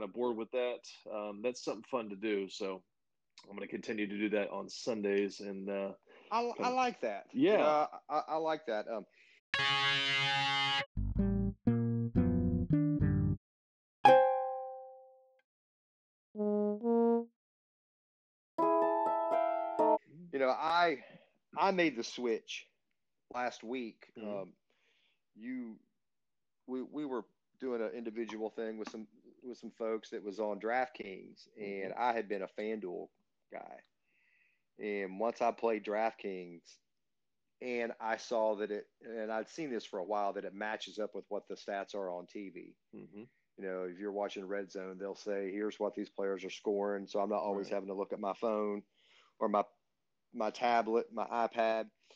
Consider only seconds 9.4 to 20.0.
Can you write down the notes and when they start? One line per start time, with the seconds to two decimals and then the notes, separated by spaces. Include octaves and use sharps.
9.54 G#4 C#5
10.97 G1
11.15 A1 G3
11.67 A#2 A#3
12.15 D#1 F#2 F3 B3
12.70 D#3 D4
13.00 A1 F#2 D3 G3
14.05 C5 G5 G#5
16.37 G#3
16.83 A#3
18.58 E4 G#4
18.82 A5
19.06 E5
19.31 E5 F5 G5
19.79 A3 D#4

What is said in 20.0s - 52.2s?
you know, I I made the switch last week. Mm-hmm. Um, you, we we were doing an individual thing with some with some folks that was on DraftKings, and mm-hmm. I had been a FanDuel guy. And once I played DraftKings, and I saw that it, and I'd seen this for a while, that it matches up with what the stats are on TV. Mm-hmm you know, if you're watching Red Zone, they'll say, "Here's what these players are scoring." So I'm not always right. having to look at my phone or my my tablet, my iPad.